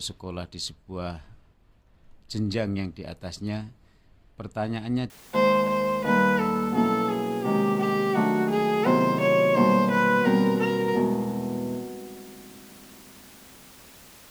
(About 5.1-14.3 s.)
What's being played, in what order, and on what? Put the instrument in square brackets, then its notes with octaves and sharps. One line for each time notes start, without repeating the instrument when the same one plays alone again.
[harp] D#2 D#3 G#3 [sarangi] C5
[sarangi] C5
[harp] D#2 D#3 G3 A#3 [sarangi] B4
[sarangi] A4
[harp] B2 F#3 A#3 C#4 E4 [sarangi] A4
[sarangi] G#4
[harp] C3 D#3 G#3 C#4 [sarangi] G4
[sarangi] G4
[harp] D#3 F#3 A3 D4 [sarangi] F#4
[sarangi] G#4
[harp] C3 D#3 F#3 B3 E4 [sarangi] C5
[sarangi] C#5
[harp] B2 G3 A#3 D#4 [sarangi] C5
[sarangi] B4
[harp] B2 G3 C4 [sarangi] A#4
[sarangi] A#4
[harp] E2 B2 G#3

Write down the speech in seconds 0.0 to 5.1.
sekolah di sebuah jenjang yang di atasnya, pertanyaannya